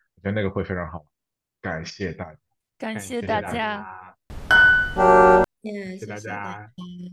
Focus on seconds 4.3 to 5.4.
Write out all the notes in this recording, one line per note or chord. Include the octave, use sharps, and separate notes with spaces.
F#6
F#3 A#3 D4 G4